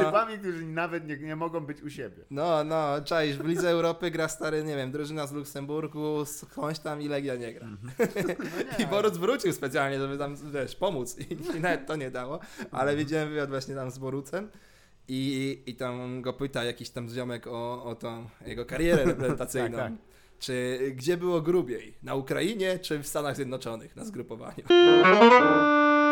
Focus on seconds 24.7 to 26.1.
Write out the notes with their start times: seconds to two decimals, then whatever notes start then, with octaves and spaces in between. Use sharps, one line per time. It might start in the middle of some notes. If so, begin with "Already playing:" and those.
Already playing: F4
24.83 F2 D#3
25.03 F#3
25.12 G#3
25.21 A#3
25.30 B3
25.39 F2 D#3 D4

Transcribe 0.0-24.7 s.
typami, którzy nawet nie, nie mogą być u siebie. No, no, czaisz, w Lidze Europy gra stary, nie wiem, drużyna z Luksemburgu, skądś tam i Legia nie gra. No I Boruc wrócił specjalnie, żeby tam, wiesz, pomóc i, i nawet to nie dało, ale widziałem wywiad właśnie tam z Borucem i, i tam go pyta jakiś tam ziomek o, o tą jego karierę reprezentacyjną. Tak, tak. Czy gdzie było grubiej? Na Ukrainie czy w Stanach Zjednoczonych na zgrupowaniu?